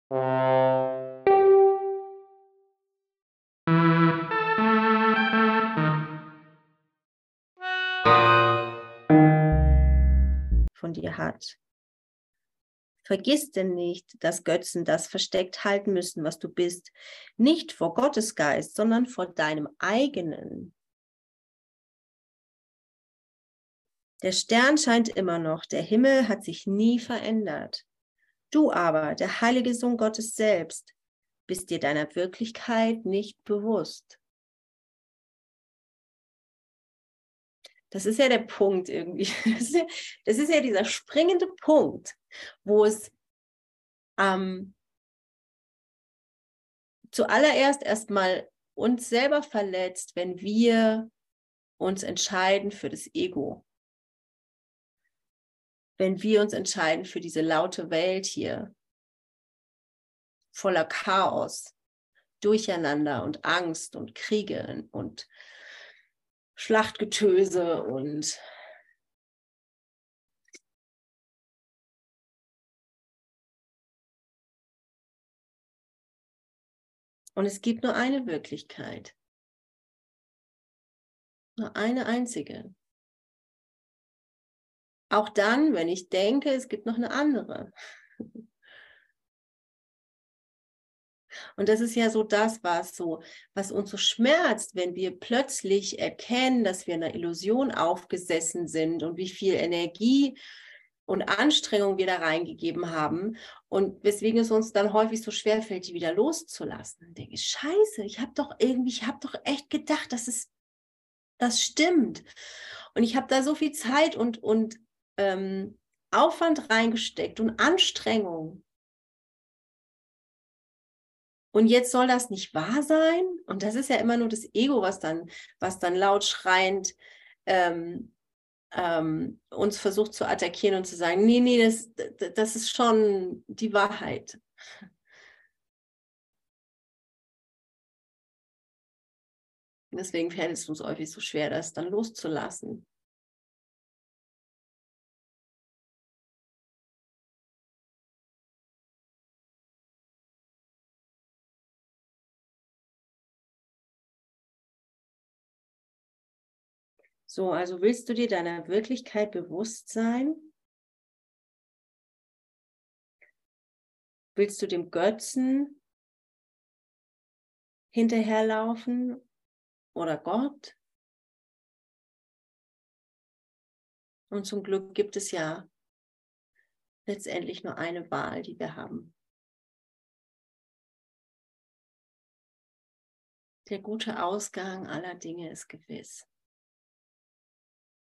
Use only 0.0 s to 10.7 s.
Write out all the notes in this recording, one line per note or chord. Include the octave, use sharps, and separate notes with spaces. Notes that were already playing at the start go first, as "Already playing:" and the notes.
C3
G4
E3
A4
A3
G5
A3
D#3
F#4
A#2 F#4 C5 D#6
D#3
C2
A#1